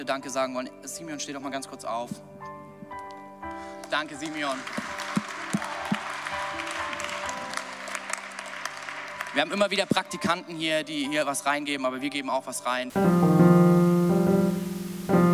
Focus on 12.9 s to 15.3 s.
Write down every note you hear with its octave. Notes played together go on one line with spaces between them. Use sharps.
G3
F3
D#3
F3
G3
G3
G3
F3